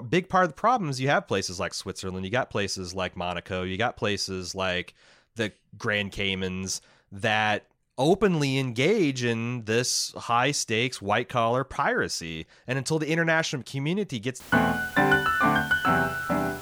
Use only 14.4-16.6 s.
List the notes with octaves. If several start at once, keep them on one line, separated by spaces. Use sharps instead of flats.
E2 B2 A3 C4 F#6
D3 G3 C4 A6
F#6
E6
D3 A3 C4 D6
G6
F#6
E2 C3 F#3 E6
E2 C3 G3 D4